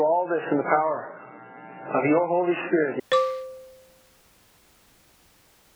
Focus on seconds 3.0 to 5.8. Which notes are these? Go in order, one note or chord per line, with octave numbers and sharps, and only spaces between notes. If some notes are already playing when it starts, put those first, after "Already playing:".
C5 D6